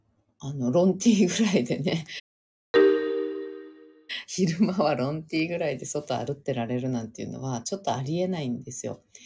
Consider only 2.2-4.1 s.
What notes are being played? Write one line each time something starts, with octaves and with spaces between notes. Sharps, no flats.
D#4 G4 A#4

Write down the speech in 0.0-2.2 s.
あの、ロンティーぐらいでね、